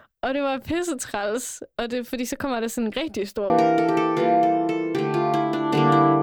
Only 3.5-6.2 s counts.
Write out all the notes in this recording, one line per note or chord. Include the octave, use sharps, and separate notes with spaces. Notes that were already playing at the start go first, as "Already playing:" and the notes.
Already playing: E3 A#3 D4 G4
A#4
A4
G4
A4
E3 G3 A#3 F4
A4
A4
D3 A3 G4
F4
E4
D4
D3 G3 A#3 D4
E4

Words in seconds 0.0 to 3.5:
og det var pisse træls, og det, fordi så kommer der sådan en rigtig stor